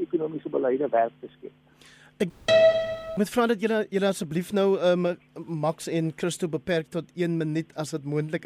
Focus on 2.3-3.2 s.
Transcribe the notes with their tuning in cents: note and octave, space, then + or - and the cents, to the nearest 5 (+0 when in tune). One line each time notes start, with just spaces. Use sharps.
E5 -25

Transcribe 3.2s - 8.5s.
moet vra dat julle julle asseblief nou um, Max en Christo beperk tot 1 minuut as dit moontlik